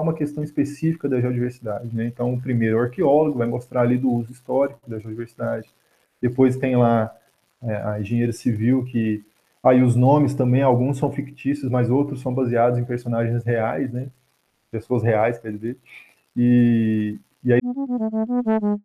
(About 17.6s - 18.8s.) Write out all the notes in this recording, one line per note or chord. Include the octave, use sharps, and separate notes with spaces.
B3
C#4
B3
A3
A3
B3
A3
G#3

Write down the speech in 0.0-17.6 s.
uma questão específica da geodiversidade. Né? Então, o primeiro o arqueólogo vai mostrar ali do uso histórico da geodiversidade. Depois tem lá é, a engenheira civil que Aí os nomes também, alguns são fictícios, mas outros são baseados em personagens reais, né? Pessoas reais, quer dizer. E, e aí,